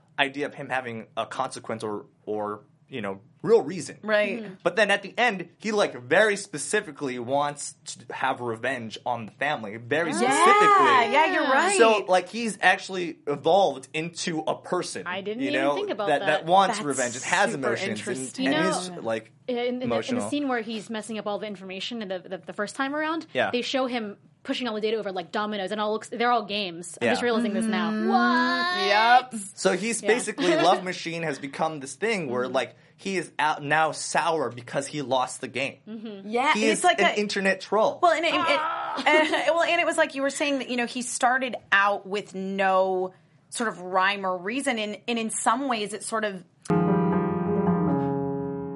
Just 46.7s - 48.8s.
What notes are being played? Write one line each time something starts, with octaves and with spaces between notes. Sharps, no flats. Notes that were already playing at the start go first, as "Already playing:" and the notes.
Already playing: D#3 F3 G#3
G3
F3
G#3
G3
F3
D#3
C#3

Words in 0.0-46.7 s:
idea of him having a consequence or or you know real reason. Right. Mm-hmm. But then at the end, he like very specifically wants to have revenge on the family. Very specifically. Yeah, yeah, you're right. So like he's actually evolved into a person. I didn't you even know, think about that. that. wants That's revenge and has emotions and, interesting. and You is know- like in, in, the, in the scene where he's messing up all the information in the, the, the first time around, Yeah. they show him pushing all the data over like dominoes, and all looks they're all games. I'm Yeah. just realizing this now. What? Yep. So he's basically Love Machine has become this thing where Mm-hmm. like he is out now sour because he lost the game. Mm-hmm. Yeah, He is it's like an a, internet troll. Well, and it, it, and, well, and it was like you were saying that you know he started out with no sort of rhyme or reason, and, and in some ways it sort of